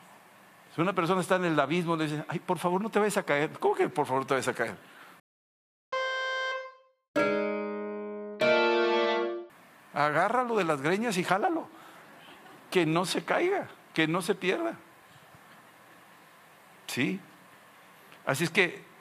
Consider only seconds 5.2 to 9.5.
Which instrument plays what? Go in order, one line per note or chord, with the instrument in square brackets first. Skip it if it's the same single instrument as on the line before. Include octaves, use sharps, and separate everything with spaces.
[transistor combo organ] C5
[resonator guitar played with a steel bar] G#3 D#4 [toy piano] B4 D5
[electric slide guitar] A3 A4 [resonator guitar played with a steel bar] A#3 [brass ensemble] F4 D5 [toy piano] D#5